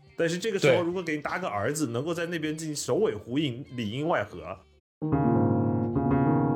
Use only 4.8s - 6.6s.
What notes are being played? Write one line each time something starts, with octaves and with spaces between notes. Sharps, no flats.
D#3
C#3
A#2
G#2
A#2
C#3
B2
C#3
D#3